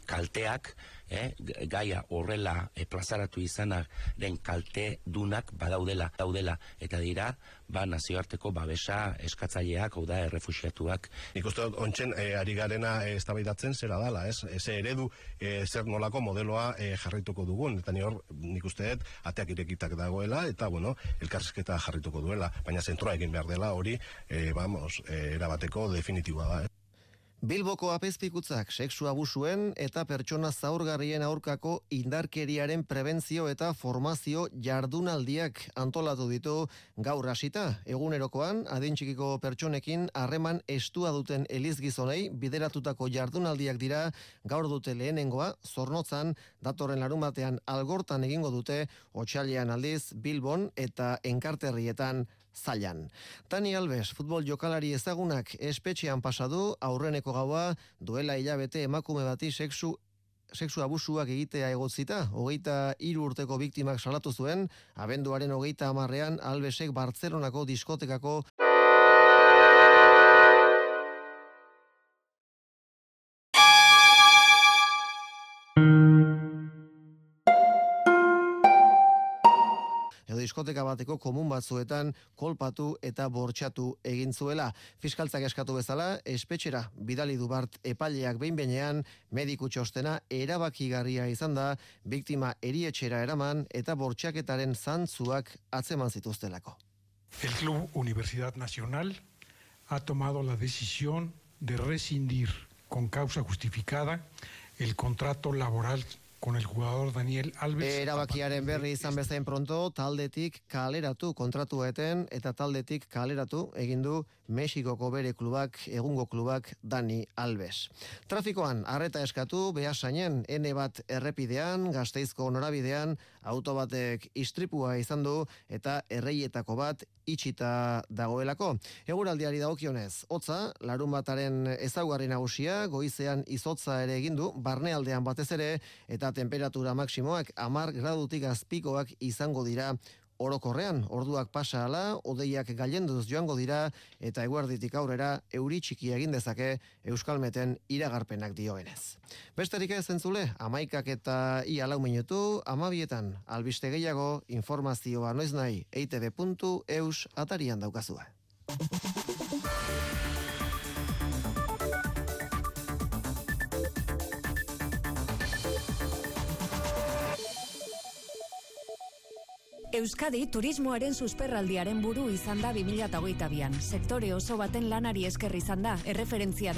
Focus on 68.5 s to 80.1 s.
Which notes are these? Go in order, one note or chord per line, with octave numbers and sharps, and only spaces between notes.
D4 F#4 A4 B4 C5 D#5
G#5 D6
D#3
F5
F4
G5
A#5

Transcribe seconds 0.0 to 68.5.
kalteak, eh, gaia horrela eh, plazaratu izanaren kalte dunak badaudela, daudela, eta dira, ba, nazioarteko babesa eskatzaileak, hau da, errefuxiatuak. Nik uste dut, ontsen, e, ari garena e, eztabaidatzen zera dala, ez? Eze eredu, e, zer nolako modeloa e, jarraituko dugun, eta ni hor, nik uste dut, ateak irekitak dagoela, eta, bueno, elkarrizketa jarrituko duela, baina zentroa egin behar dela hori, e, vamos, e, erabateko definitiboa da, eh? Bilboko apezpikutzak sexu abusuen eta pertsona zaurgarrien aurkako indarkeriaren prebentzio eta formazio jardunaldiak antolatu ditu gaur hasita. Egunerokoan, adintxikiko pertsonekin harreman estua duten elizgizonei bideratutako jardunaldiak dira gaur dute lehenengoa, zornotzan, datorren larun batean algortan egingo dute, otxalian aldiz, Bilbon eta enkarterrietan zailan. Tani Alves, futbol jokalari ezagunak espetxean pasadu, aurreneko gaua, duela hilabete emakume bati sexu sexu abusuak egitea egotzita, hogeita hiru urteko biktimak salatu zuen, abenduaren hogeita amarrean Albesek Bartzelonako diskotekako